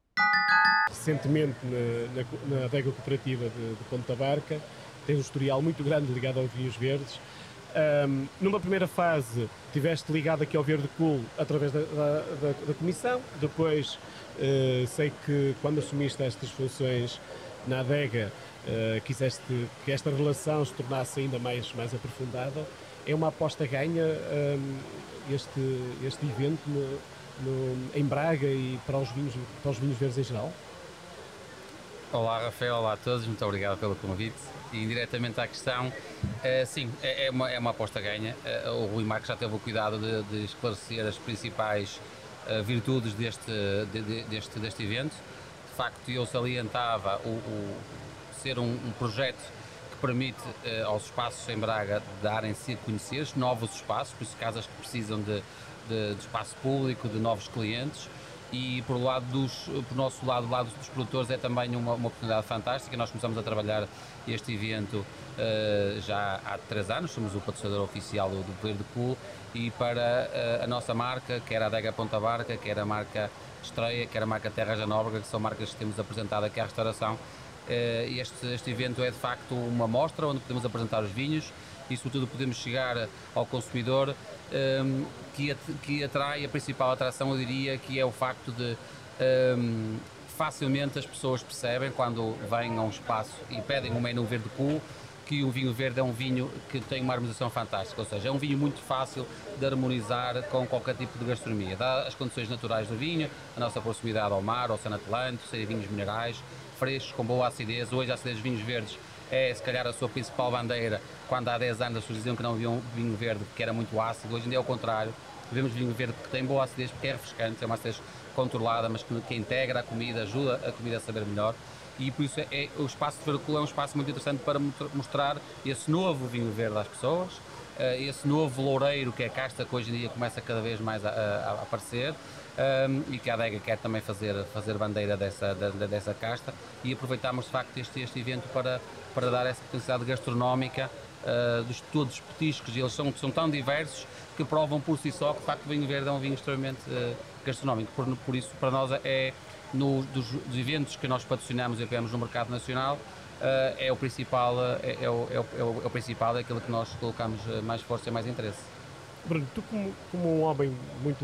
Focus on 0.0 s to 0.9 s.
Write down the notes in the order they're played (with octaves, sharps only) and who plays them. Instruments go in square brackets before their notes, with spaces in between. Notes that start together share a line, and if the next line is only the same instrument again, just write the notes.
[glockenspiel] G#5 D#6 F#6 B6
A6
A5 D#6 F#6 G#6
A6